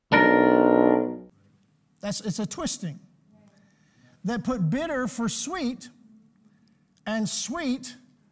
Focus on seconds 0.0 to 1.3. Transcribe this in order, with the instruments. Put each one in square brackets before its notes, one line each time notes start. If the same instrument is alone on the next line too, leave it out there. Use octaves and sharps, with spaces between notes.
[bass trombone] B1 [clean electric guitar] D4 A#4